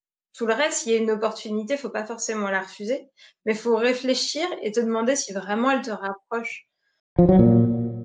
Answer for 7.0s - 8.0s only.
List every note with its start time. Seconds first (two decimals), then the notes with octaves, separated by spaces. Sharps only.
7.19 F3
7.29 F#3
7.39 A#2